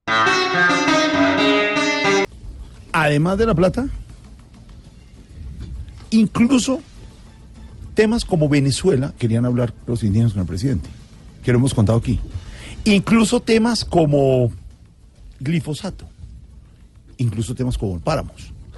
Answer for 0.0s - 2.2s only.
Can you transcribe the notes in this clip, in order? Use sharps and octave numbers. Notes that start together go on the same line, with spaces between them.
A2
F#4
F3
D4
D#4
F#2
G#3
D4
G3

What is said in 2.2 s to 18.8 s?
además de la plata, incluso temas como Venezuela querían hablar los indígenas con el presidente, que lo hemos contado aquí. Incluso temas como glifosato, incluso temas como páramos,